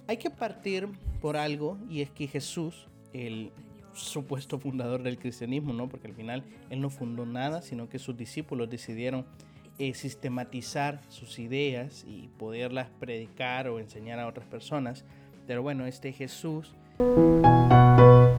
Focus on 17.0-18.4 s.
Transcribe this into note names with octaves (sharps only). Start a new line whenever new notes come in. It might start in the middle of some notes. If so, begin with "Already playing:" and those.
Already playing: B3
E3
B2 G#5
B2 F#5
B2 B4